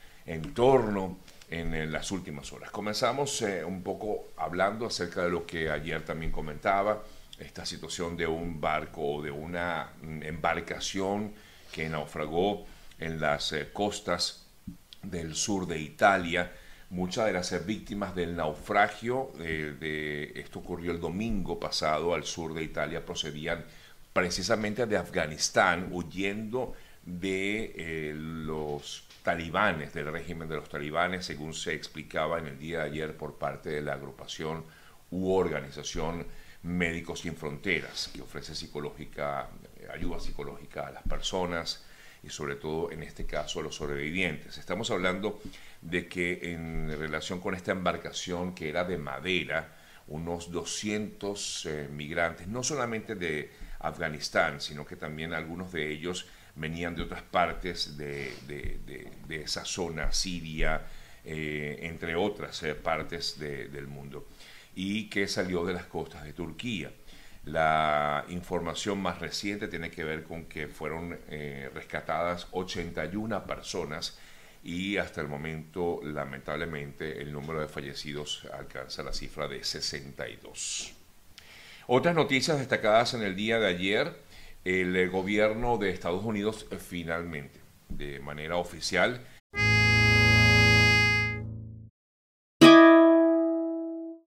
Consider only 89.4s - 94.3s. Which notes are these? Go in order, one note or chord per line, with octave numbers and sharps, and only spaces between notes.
A1 E2 G#4
E4 D#5 G#5 D6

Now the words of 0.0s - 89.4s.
entorno en las últimas horas. Comenzamos eh, un poco hablando acerca de lo que ayer también comentaba, esta situación de un barco o de una embarcación que naufragó en las eh, costas del sur de Italia. Muchas de las víctimas del naufragio, eh, de, esto ocurrió el domingo pasado al sur de Italia, procedían precisamente de Afganistán, huyendo de eh, los talibanes, del régimen de los talibanes, según se explicaba en el día de ayer por parte de la agrupación u organización Médicos Sin Fronteras, que ofrece psicológica, ayuda psicológica a las personas y sobre todo en este caso a los sobrevivientes. Estamos hablando de que en relación con esta embarcación que era de madera, unos 200 eh, migrantes, no solamente de Afganistán, sino que también algunos de ellos venían de otras partes de, esa zona, Siria, eh, entre otras eh, partes del mundo, y que salió de las costas de Turquía. La información más reciente tiene que ver con que fueron eh, rescatadas 81 personas y hasta el momento, lamentablemente, el número de fallecidos alcanza la cifra de 62. Otras noticias destacadas en el día de ayer, el eh, gobierno de Estados Unidos eh, finalmente, de manera oficial,